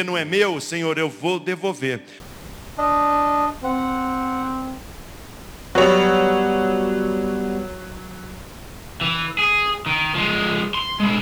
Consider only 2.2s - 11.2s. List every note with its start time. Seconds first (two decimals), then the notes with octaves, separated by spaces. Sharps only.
2.78 D4 D#5
3.64 C4 F#5
5.75 F#3 G3 B3 F#4 C#5
9.01 E3
9.39 G#4
9.86 D#3
10.15 F3 G#3
10.75 C6
11.00 G#3 E4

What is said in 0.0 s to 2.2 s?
não é meu, Senhor, eu vou devolver.